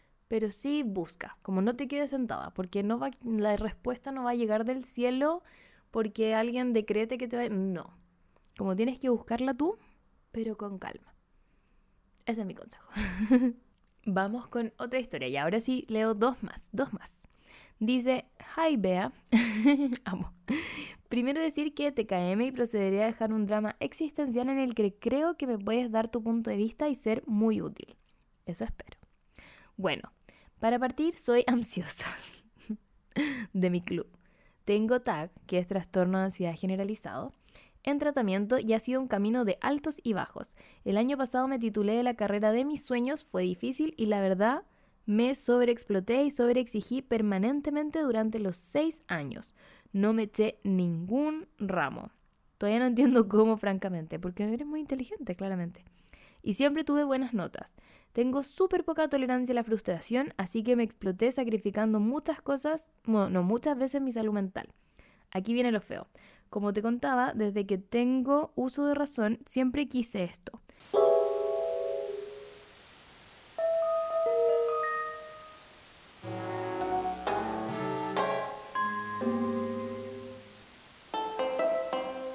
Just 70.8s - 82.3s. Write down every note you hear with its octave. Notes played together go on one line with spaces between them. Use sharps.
G4 G#4 B4 C#5 E5
E5
D#6
E5
A#4
D#5
D#6
A#6
A1 A2 F#3
B1 F#5
A2 G3 B3 G#4
C3 F#3 D#4 G4 A4
G#3 C#4 C5 C#5 E5 G5
G#2 G#3 C6 G#6
A#3 B3 G4 C5
A4
C4
E5
C4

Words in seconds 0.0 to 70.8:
pero sí busca, como no te quedes sentada, porque no va, la respuesta no va a llegar del cielo porque alguien decrete que te va... No, como tienes que buscarla tú, pero con calma. Ese es mi consejo. Vamos con otra historia y ahora sí leo dos más, dos más. Dice, hi Bea, amo. Primero decir que te TKM y procederé a dejar un drama existencial en el que creo que me puedes dar tu punto de vista y ser muy útil. Eso espero. Bueno, para partir soy ansiosa de mi club. Tengo TAG, que es trastorno de ansiedad generalizado, en tratamiento y ha sido un camino de altos y bajos. El año pasado me titulé de la carrera de mis sueños, fue difícil y la verdad me sobreexploté y sobreexigí permanentemente durante los seis años. No me eché ningún ramo. Todavía no entiendo cómo, francamente, porque no eres muy inteligente, claramente. Y siempre tuve buenas notas. Tengo súper poca tolerancia a la frustración, así que me exploté sacrificando muchas cosas, bueno, no muchas veces mi salud mental. Aquí viene lo feo. Como te contaba, desde que tengo uso de razón, siempre quise esto.